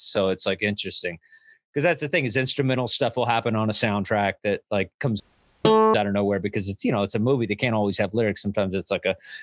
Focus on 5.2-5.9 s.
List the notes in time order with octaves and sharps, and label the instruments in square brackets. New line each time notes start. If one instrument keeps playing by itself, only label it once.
[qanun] A3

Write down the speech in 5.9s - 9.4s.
out of nowhere because it's you know it's a movie. They can't always have lyrics. Sometimes it's like a